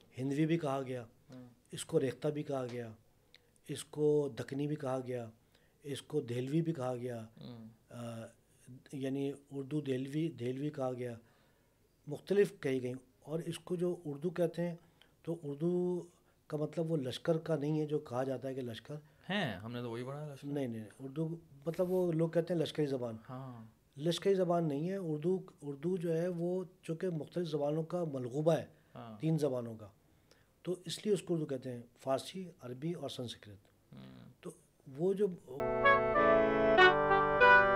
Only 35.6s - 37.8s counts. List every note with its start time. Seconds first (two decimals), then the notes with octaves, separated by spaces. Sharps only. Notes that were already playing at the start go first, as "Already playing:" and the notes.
Already playing: B2 A3
35.83 C#5
36.14 C#3 E3 A3 D5
36.77 D3 G3 F#4
37.08 G4
37.40 B2 G3 B4